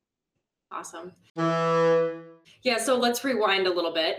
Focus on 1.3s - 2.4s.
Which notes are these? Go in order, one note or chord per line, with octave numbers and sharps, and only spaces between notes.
E3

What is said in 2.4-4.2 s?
Yeah, so let's rewind a little bit.